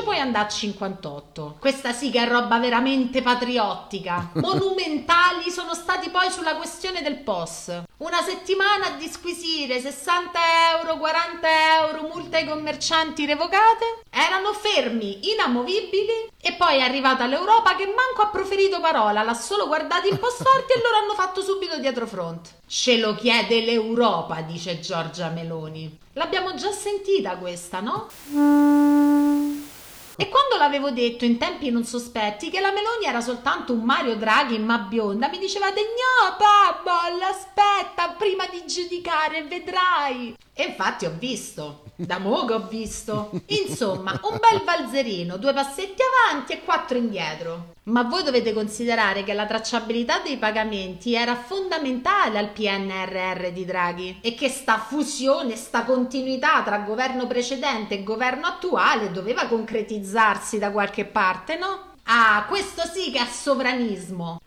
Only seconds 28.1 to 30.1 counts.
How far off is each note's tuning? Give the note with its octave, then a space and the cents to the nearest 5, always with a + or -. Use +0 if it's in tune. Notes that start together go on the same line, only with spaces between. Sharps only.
D4 -20